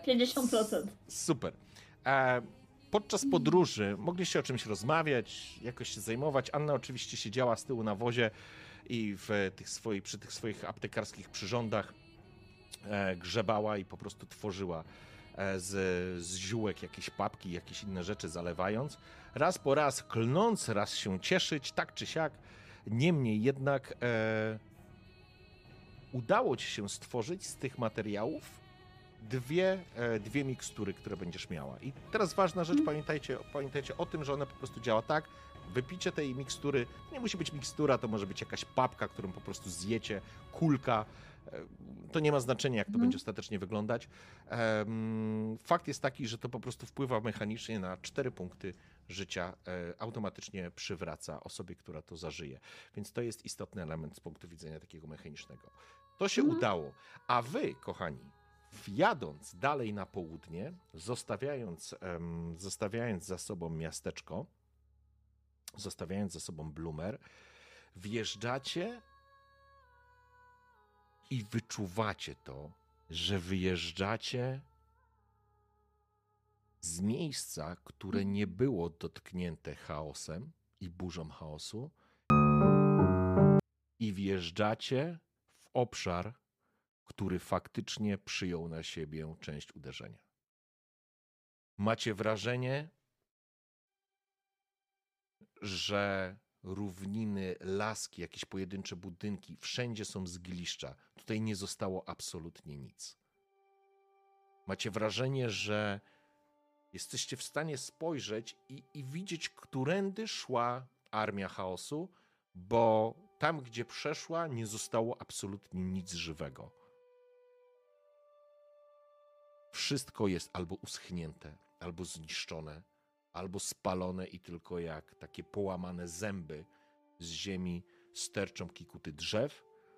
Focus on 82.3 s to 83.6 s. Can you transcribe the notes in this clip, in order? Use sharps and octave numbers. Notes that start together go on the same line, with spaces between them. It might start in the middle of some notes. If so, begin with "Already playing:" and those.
Already playing: D2 D#6
D3 G3
F#2
D3 G3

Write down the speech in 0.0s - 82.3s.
50%. Super. E, podczas podróży mogliście o czymś rozmawiać, jakoś się zajmować. Anna oczywiście siedziała z tyłu na wozie i w tych swoich, przy tych swoich aptekarskich przyrządach e, grzebała i po prostu tworzyła e, z, z ziółek jakieś papki, jakieś inne rzeczy zalewając. Raz po raz klnąc, raz się cieszyć, tak czy siak. Niemniej jednak e, udało ci się stworzyć z tych materiałów dwie, e, dwie mikstury, które będziesz miała. I teraz ważna rzecz, pamiętajcie, pamiętajcie o tym, że ona po prostu działa tak. Wypicie tej mikstury, nie musi być mikstura, to może być jakaś papka, którą po prostu zjecie, kulka. e, To nie ma znaczenia, jak to Mhm. będzie ostatecznie wyglądać. Fakt jest taki, że to po prostu wpływa mechanicznie na cztery punkty życia, e, automatycznie przywraca osobie, która to zażyje. Więc to jest istotny element z punktu widzenia takiego mechanicznego. To się Mhm. udało. A wy, kochani, jadąc dalej na południe, zostawiając, em, zostawiając za sobą miasteczko, zostawiając za sobą Bloomer, wjeżdżacie i wyczuwacie to, że wyjeżdżacie z miejsca, które nie było dotknięte chaosem i burzą chaosu,